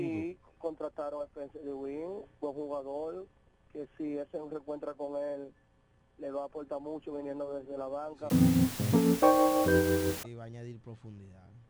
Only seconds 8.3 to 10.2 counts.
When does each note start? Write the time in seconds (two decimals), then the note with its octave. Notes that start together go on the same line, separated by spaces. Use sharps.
8.31 F2 A#2 D#3 F3 B3 C4
8.80 G#2 B2
8.92 F3 A#3 C#4 A4
9.22 D#4 A#4 C5 D5 G5 C#6
9.65 F2 D#4 G4 B4 G6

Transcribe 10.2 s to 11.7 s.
Sí, va a añadir profundidad.